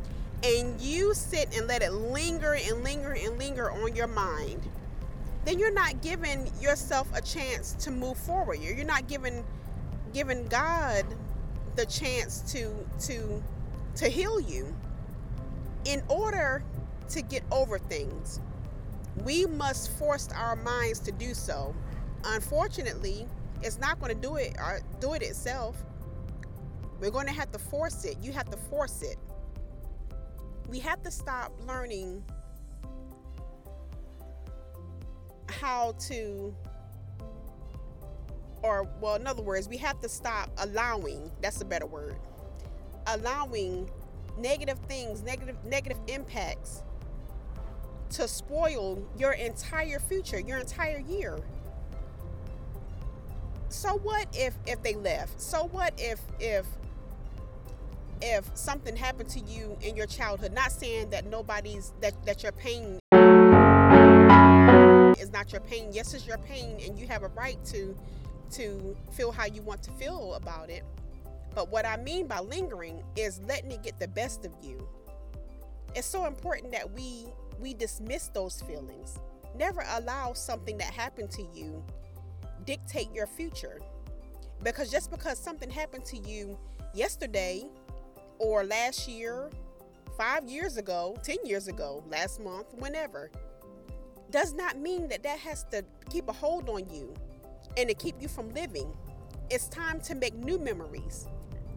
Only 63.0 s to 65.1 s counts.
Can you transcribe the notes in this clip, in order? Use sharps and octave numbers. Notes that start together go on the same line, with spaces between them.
F#3 A3
F#1
F#2 F#3 A3
F#2 B5
F#3 B3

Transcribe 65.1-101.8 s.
is not your pain yes it's your pain and you have a right to to feel how you want to feel about it. But what I mean by lingering is letting it get the best of you. It's so important that we we dismiss those feelings. Never allow something that happened to you dictate your future. Because just because something happened to you yesterday or last year, 5 years ago, 10 years ago, last month, whenever, does not mean that that has to keep a hold on you and to keep you from living. It's time to make new memories.